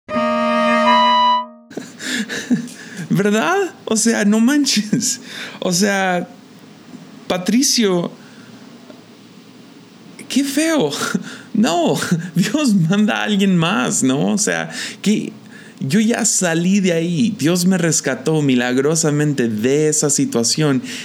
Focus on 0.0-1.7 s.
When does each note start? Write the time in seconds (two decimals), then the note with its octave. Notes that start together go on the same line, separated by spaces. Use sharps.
0.10 A#3 D#5
0.86 B5